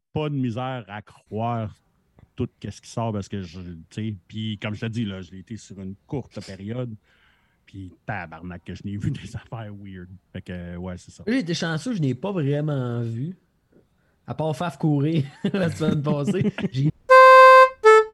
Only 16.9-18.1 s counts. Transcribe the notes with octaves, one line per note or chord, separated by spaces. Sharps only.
C5
A4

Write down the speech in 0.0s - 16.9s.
pas de misère à croire tout ce qui sort parce que je, tu sais, puis comme je te dis, là, je l'ai été sur une courte période. Puis, tabarnak, que je n'ai vu des affaires weird. Fait que, ouais, c'est ça. J'ai été chanceux, je n'ai pas vraiment vu. À part Faf courir la semaine passée, j'ai